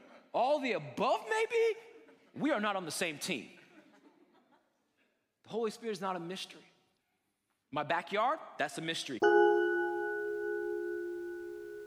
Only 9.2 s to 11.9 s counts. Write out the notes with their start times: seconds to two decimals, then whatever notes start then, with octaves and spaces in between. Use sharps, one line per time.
9.22 F4 G#4 F#6